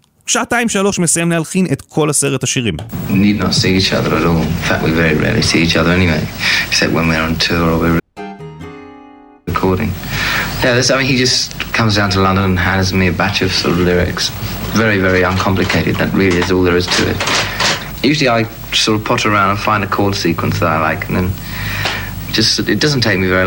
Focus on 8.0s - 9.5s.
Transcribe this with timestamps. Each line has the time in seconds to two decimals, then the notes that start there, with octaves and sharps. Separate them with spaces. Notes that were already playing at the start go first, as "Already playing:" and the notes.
8.17 G3 D#4 G#4 F5 G5 A5
8.39 D#2 G#4 A#5
8.60 C4 D4 F#4 G#4